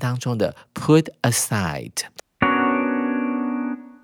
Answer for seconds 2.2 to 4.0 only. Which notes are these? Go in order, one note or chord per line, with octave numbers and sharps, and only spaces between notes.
B3 C#4 D4 F#4 A#4 C#5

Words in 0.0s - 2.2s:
当中的 put aside，